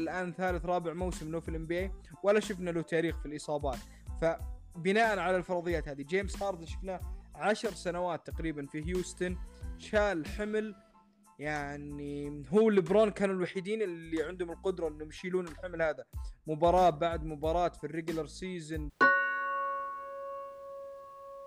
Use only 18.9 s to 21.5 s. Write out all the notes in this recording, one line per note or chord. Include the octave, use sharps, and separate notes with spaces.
C#5 F#6 A#6